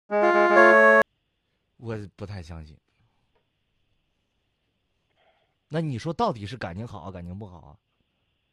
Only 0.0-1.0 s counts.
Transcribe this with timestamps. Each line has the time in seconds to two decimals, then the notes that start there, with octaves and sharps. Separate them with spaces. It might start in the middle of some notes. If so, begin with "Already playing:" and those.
0.11 G#3
0.22 F4
0.34 G#3
0.49 G#3
0.56 A3 C#5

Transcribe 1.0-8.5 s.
我不太相信。那你说到底是感情好啊，感情不好啊？